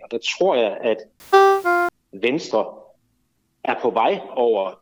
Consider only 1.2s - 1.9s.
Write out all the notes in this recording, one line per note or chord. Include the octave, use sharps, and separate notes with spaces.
G4
F4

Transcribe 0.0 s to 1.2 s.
Og der tror jeg, at